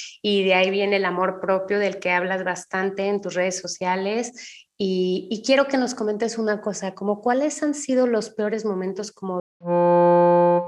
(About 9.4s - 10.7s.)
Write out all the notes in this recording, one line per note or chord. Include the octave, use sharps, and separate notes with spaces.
F3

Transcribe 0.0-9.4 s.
y de ahí viene el amor propio del que hablas bastante en tus redes sociales y, quiero que nos comentes una cosa, como cuáles han sido los peores momentos como